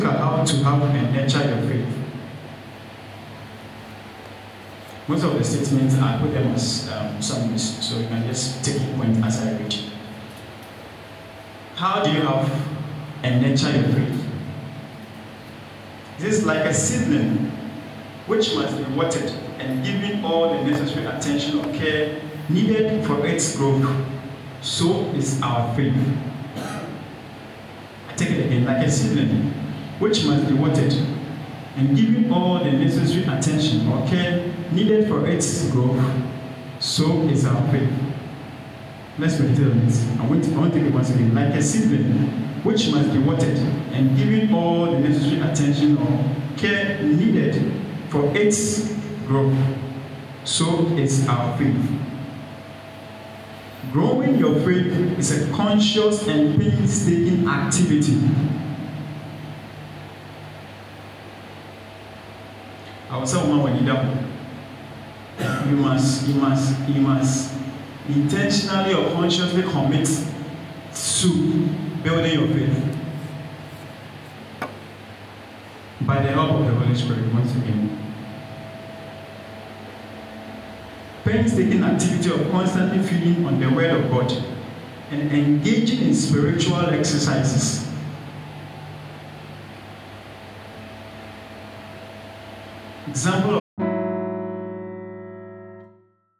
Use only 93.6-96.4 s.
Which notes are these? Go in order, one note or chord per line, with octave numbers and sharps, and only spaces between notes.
G#2 F#3 E4